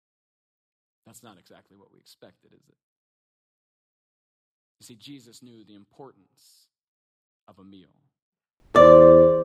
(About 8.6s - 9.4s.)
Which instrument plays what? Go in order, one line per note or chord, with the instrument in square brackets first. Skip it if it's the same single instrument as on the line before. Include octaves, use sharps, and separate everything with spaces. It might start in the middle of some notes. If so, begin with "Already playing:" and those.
[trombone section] E2 C5 [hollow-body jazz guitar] D5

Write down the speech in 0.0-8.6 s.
That's not exactly what we expected, is it? You see, Jesus knew the importance of a meal.